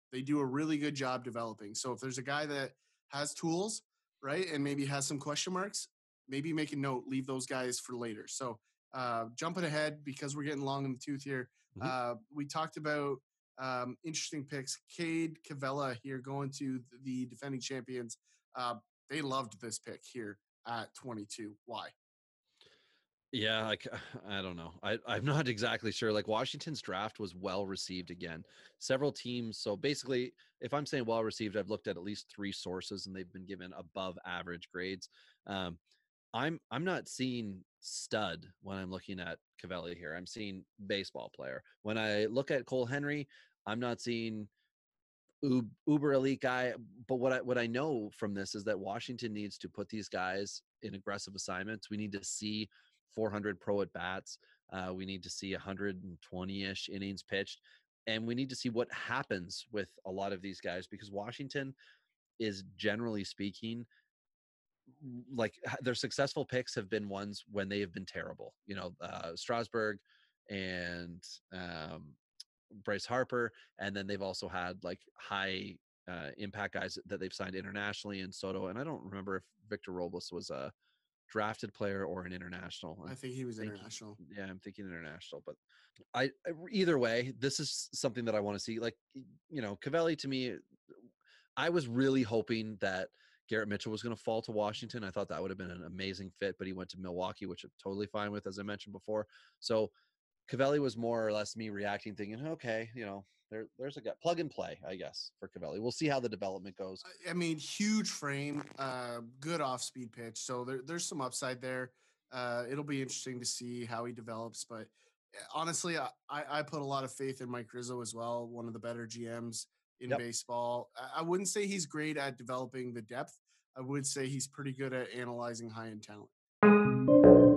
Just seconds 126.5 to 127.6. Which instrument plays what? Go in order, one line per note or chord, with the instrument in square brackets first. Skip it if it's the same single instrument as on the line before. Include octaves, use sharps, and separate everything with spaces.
[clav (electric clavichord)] G#3 [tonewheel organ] D#6
[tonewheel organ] C3
D4 C5
[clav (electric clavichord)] B1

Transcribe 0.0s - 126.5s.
They do a really good job developing. So if there's a guy that has tools, right, and maybe has some question marks, maybe make a note, leave those guys for later. So uh, jumping ahead because we're getting long in the tooth here. Mhm. Uh, we talked about um, interesting picks. Cade Cavalli here going to the defending champions. Uh, they loved this pick here at 22. Why? Yeah, like I don't know. I I'm not exactly sure. Like Washington's draft was well received again. Several teams. So basically, if I'm saying well received, I've looked at at least three sources and they've been given above average grades. Um, I'm I'm not seeing stud when I'm looking at Cavalli here. I'm seeing baseball player. When I look at Cole Henry, I'm not seeing uber elite guy. But what I what I know from this is that Washington needs to put these guys in aggressive assignments. We need to see 400 pro at bats. Uh, we need to see 120 ish innings pitched. And we need to see what happens with a lot of these guys because Washington is generally speaking like their successful picks have been ones when they have been terrible. You know, uh, Strasburg and um, Bryce Harper, and then they've also had like high uh, impact guys that they've signed internationally in Soto. And I don't remember if Victor Robles was a drafted player or an international. I think he was thinking- international. Yeah, I'm thinking international, but I I- either way, this is something that I want to see. Like you know, Cavalli to me, I was really hoping that Garrett Mitchell was going to fall to Washington. I thought that would have been an amazing fit, but he went to Milwaukee, which I'm totally fine with, as I mentioned before. So Cavalli was more or less me reacting, thinking, okay, you know, there, there's a plug and play, I guess, for Cavalli. We'll see how the development goes. I- mean, huge frame, uh, good off speed pitch. So there, there's some upside there. Uh, it'll be interesting to see how he develops. But uh, honestly, I I put a lot of faith in Mike Rizzo as well, one of the better GMs in Yep. baseball. I, wouldn't say he's great at developing the depth. I would say he's pretty good at analyzing high end talent,